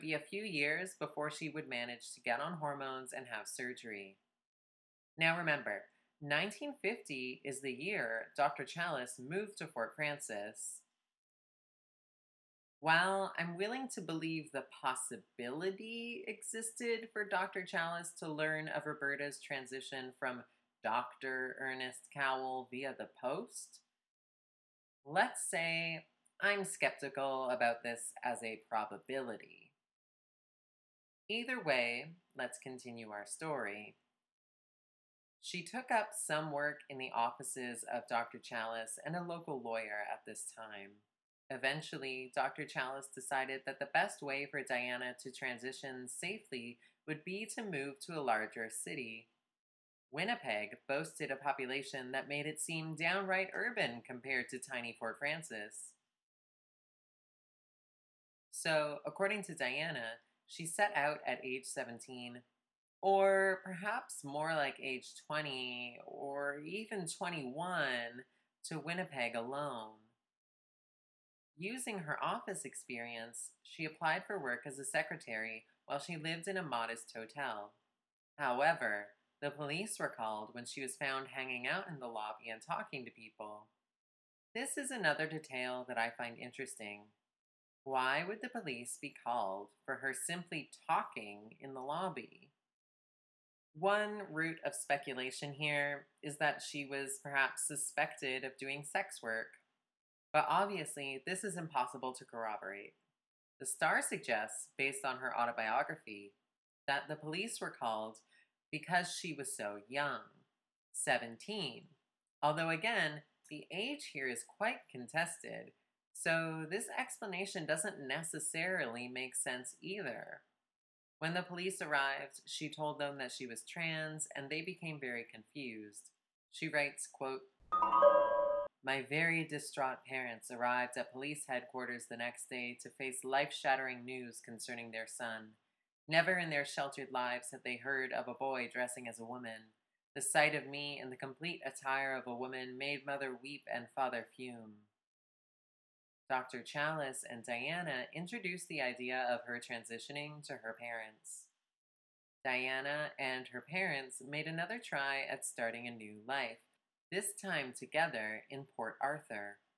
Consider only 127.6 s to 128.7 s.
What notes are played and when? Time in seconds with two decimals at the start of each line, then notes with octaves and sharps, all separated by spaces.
127.72 D#6
127.82 B5
127.92 C#6
128.02 D5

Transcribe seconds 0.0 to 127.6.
be a few years before she would manage to get on hormones and have surgery. Now remember, 1950 is the year Dr. Chalice moved to Fort Frances. While I'm willing to believe the possibility existed for Dr. Chalice to learn of Roberta's transition from Dr. Ernest Cowell via the post, let's say I'm skeptical about this as a probability. Either way, let's continue our story. She took up some work in the offices of Dr. Chalice and a local lawyer at this time. Eventually, Dr. Chalice decided that the best way for Diana to transition safely would be to move to a larger city. Winnipeg boasted a population that made it seem downright urban compared to tiny Fort Frances. So, according to Diana, she set out at age 17, or perhaps more like age 20 or even 21, to Winnipeg alone. Using her office experience, she applied for work as a secretary while she lived in a modest hotel. However, the police were called when she was found hanging out in the lobby and talking to people. This is another detail that I find interesting. Why would the police be called for her simply talking in the lobby? One route of speculation here is that she was perhaps suspected of doing sex work but obviously, this is impossible to corroborate. The Star suggests, based on her autobiography, that the police were called because she was so young 17. Although, again, the age here is quite contested, so this explanation doesn't necessarily make sense either. When the police arrived, she told them that she was trans, and they became very confused. She writes, quote,